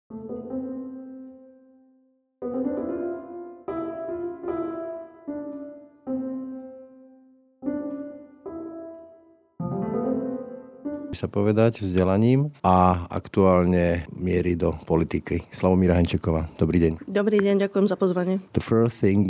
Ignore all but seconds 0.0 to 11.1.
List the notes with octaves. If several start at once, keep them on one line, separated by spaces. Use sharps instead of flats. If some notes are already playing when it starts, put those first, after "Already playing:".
A3
B3
C4
B3
C4
D4
E4
F4
E4
F4
F4
E4
D4
C4
C4
D4
E4
F3
G3
A3
B3
C4
D4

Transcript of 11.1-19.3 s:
sa povedať, vzdelaním a aktuálne mierí do politiky. Slavomíra Henčeková, dobrý deň. Dobrý deň, ďakujem za pozvanie. The first thing